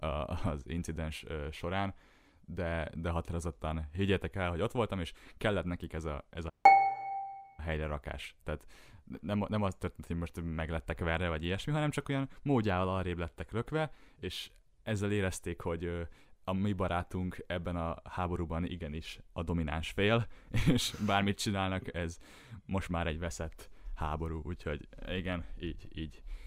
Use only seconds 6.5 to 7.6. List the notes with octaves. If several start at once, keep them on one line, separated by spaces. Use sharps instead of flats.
G5